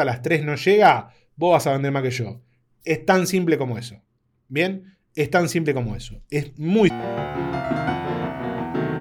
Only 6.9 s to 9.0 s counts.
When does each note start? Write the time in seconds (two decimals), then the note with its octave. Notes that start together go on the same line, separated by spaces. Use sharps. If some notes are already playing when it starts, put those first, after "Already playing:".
Already playing: A#2 F#5
7.00 G3 A#3
7.17 D2
7.35 C#3 F3
7.53 C2 F5
7.64 E5
7.71 C3 D#3
7.76 F5
7.87 F2 F#5
8.04 D3 F3 A#3
8.22 C2
8.39 B2 F#3 A#3
8.58 E2
8.74 C3 D#3 F#3 A3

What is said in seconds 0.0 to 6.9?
las 3 no llega, vos vas a vender más que yo. Es tan simple como eso. ¿Bien? Es tan simple como eso. Es muy